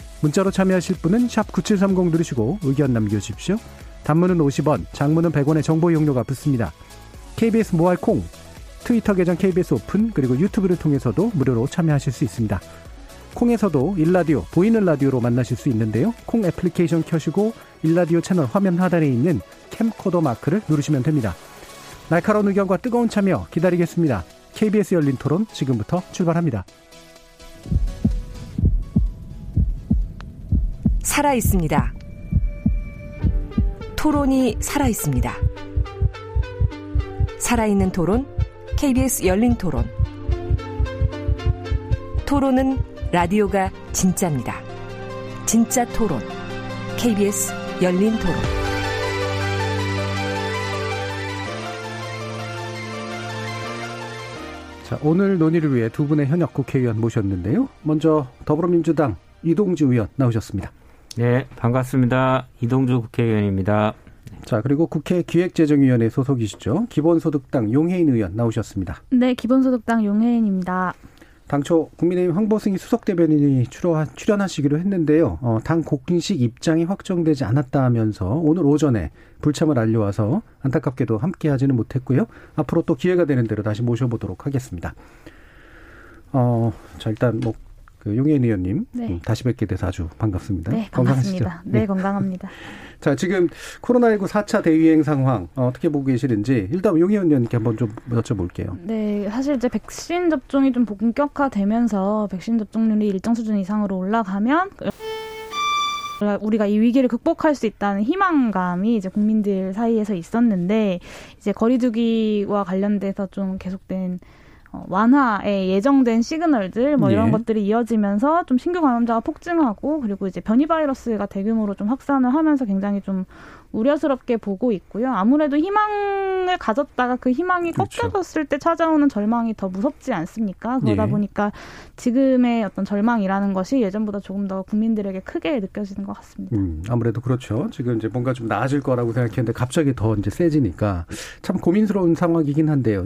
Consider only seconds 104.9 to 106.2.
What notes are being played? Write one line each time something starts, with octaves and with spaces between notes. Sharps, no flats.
A4
D6